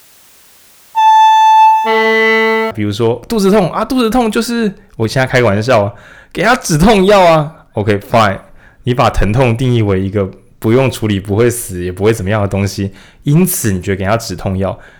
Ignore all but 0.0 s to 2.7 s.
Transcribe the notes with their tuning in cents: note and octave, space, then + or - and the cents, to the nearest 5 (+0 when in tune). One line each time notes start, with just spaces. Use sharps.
A5 -5
A3 +15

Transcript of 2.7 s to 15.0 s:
比如说肚子痛啊，肚子痛就是我现在开玩笑啊。给他止痛药啊，OK fine，你把疼痛定义为一个不用处理、不会死也不会怎么样的东西，因此你觉得给他止痛药。